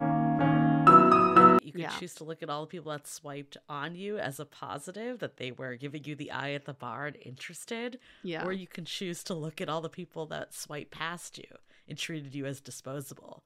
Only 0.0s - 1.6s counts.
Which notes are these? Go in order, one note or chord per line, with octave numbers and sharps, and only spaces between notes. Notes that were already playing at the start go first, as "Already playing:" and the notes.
Already playing: D#3 A#3 C#4
D#3 A#3 C#4
F#3 B3 E4 E6
D#6
F#3 B3 E4 E6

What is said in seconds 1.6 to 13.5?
You can yeah. choose to look at all the people that swiped on you as a positive, that they were giving you the eye at the bar and interested. Yeah. Or you can choose to look at all the people that swiped past you and treated you as disposable.